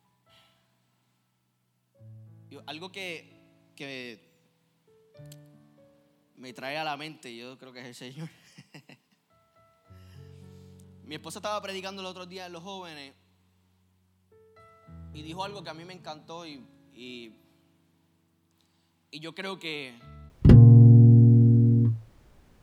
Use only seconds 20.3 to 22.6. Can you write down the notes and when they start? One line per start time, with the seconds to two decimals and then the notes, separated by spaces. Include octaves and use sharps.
20.45 A#2 C#3